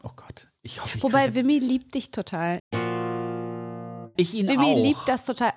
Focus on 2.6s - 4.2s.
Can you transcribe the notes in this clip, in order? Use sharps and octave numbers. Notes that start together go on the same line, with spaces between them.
A#2 F3 F#4